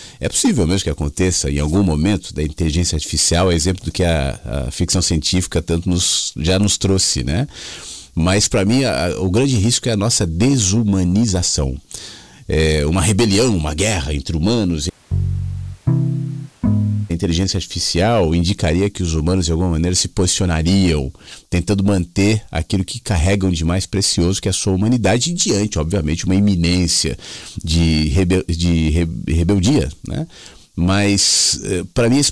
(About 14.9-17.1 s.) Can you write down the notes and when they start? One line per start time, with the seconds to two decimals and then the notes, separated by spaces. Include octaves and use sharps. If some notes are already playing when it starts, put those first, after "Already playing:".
15.11 F#1
15.87 C3 E3
16.64 G#2 G#3 B3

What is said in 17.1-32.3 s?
a inteligência artificial indicaria que os humanos de alguma maneira se posicionariam, tentando manter aquilo que carregam de mais precioso, que é a sua humanidade, diante, obviamente, uma iminência de, rebe de re rebeldia. Né? Mas, é, para mim, esse